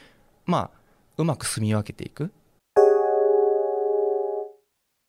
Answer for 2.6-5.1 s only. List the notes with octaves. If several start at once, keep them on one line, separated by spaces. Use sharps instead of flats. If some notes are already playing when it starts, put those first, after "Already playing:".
G4 G#4 C#5 D#5 F#5 G#5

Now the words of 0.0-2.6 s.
まあうまく住み分けていく。